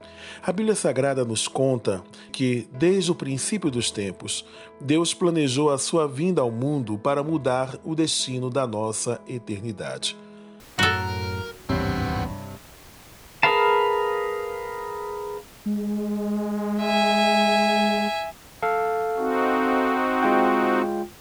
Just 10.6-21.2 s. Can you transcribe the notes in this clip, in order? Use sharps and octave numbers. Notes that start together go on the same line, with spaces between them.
F#2 A2 F#3 F#4 A4 A#4
D1 G#1 E2 G2 C3 B3 C4 C#5
G#4 A#4 B4 F5 A5
G#3
E5 G#5
A4 F5
C4 D#4 F#4
G#3 F4 G5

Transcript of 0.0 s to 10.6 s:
A Bíblia Sagrada nos conta que, desde o princípio dos tempos, Deus planejou a sua vinda ao mundo para mudar o destino da nossa eternidade.